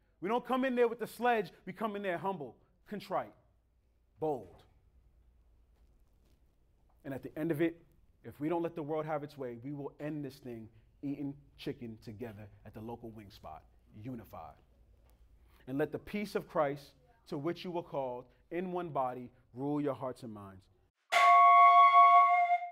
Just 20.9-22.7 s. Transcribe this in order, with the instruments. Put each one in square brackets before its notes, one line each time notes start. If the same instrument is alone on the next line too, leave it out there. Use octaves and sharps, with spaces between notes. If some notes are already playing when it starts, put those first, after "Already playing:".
[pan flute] F5 [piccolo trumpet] C#6